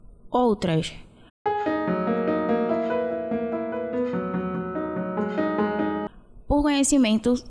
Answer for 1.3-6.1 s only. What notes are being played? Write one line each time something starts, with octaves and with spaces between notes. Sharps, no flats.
G#4
D#4
F#3
A#3
D#4
A#3
E4
B4
E4
A#3
E4
B4
B3
F#3
F#3
F#3
D#4
F#3
G#3
D#4
G#3
D#4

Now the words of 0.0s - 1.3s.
Outras,